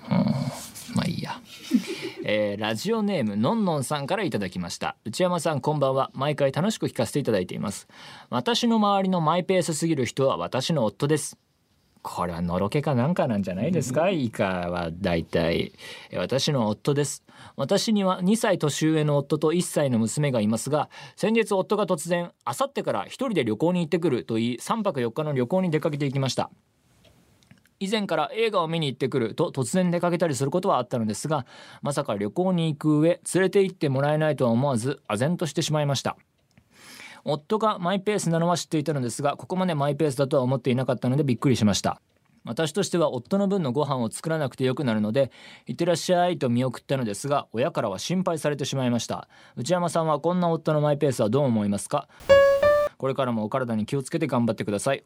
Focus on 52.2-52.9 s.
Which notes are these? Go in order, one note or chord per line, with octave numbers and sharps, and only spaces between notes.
C#5
D5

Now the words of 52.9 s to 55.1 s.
これからもお体に気をつけて頑張ってください。